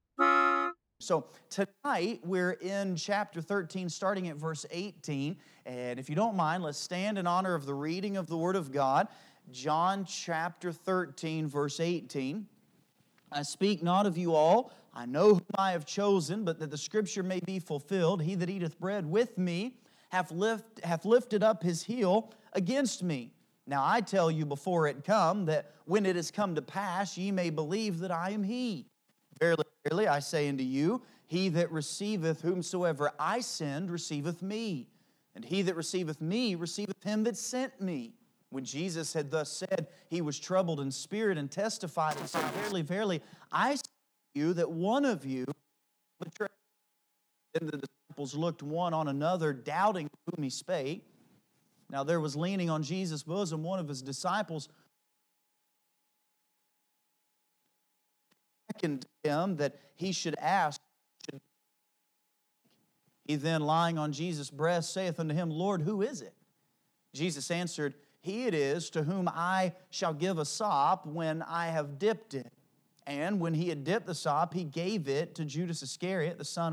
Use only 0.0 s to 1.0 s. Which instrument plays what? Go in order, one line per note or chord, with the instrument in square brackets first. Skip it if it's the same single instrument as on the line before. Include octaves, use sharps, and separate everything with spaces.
[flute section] C#4 F4 D#6 E6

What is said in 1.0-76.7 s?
So tonight we're in chapter 13, starting at verse 18. And if you don't mind, let's stand in honor of the reading of the Word of God. John chapter 13, verse 18. I speak not of you all. I know whom I have chosen, but that the scripture may be fulfilled. He that eateth bread with me hath, lift, hath lifted up his heel against me. Now I tell you before it come, that when it is come to pass, ye may believe that I am he. Verily, verily, I say unto you, he that receiveth whomsoever I send receiveth me, and he that receiveth me receiveth him that sent me. When Jesus had thus said, he was troubled in spirit and testified and said, Verily, verily, I say to you that one of you betrayed. Then the disciples looked one on another, doubting whom he spake. Now there was leaning on Jesus' bosom one of his disciples beckoned him that he should ask. He then, lying on Jesus' breast, saith unto him, Lord, who is it? Jesus answered, he it is to whom I shall give a sop when I have dipped it. And when he had dipped the sop, he gave it to Judas Iscariot, the son